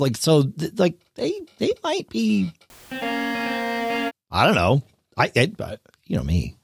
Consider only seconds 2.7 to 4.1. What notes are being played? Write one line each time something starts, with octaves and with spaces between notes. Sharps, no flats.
C4
A#3 C#4
C#4
C4
C#4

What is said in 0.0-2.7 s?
Like, so, th- like they they might be.